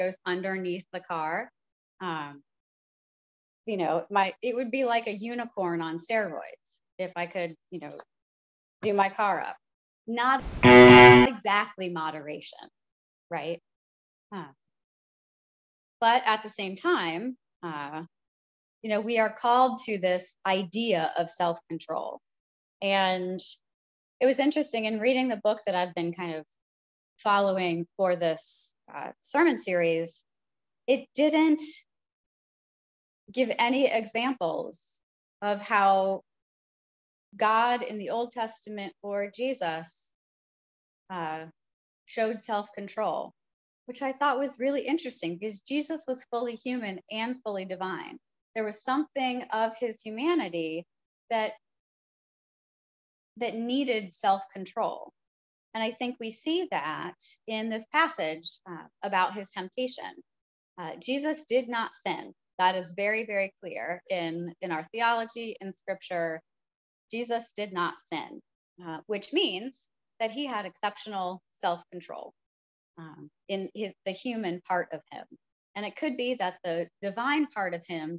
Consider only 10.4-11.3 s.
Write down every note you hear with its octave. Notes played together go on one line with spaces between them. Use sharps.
B2
B2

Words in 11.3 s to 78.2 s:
exactly moderation, right? Huh. But at the same time, uh, you know, we are called to this idea of self control. And it was interesting in reading the book that I've been kind of following for this uh, sermon series, it didn't give any examples of how God in the Old Testament or Jesus uh, showed self control, which I thought was really interesting because Jesus was fully human and fully divine. There was something of his humanity that that needed self control. And I think we see that in this passage uh, about his temptation. Uh, Jesus did not sin. That is very, very clear in, in our theology, in scripture. Jesus did not sin, uh, which means that he had exceptional self control um, in his, the human part of him. And it could be that the divine part of him